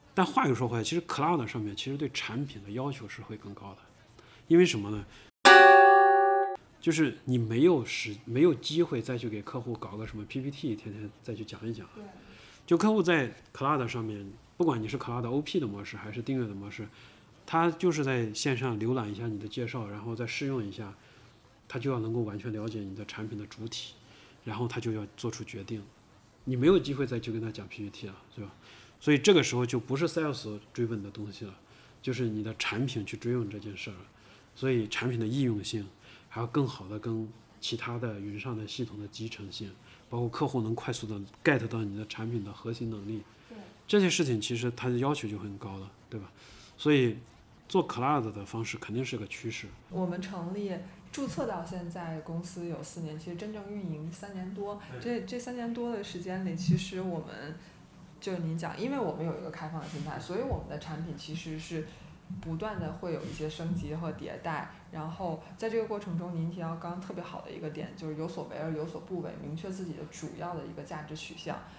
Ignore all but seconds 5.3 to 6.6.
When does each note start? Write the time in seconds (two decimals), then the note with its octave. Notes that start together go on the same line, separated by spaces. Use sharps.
5.45 F#4 G4 C#5 D6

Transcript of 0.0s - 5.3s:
但话又说回来，其实 cloud 上面其实对产品的要求是会更高的，因为什么呢？